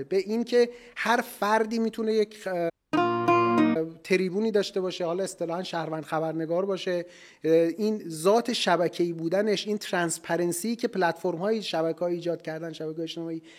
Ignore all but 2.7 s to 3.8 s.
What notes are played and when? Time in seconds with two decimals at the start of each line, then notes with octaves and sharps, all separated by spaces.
2.93 D#4
2.97 A#2 F#3 A#3 F4
3.28 F4
3.58 D#4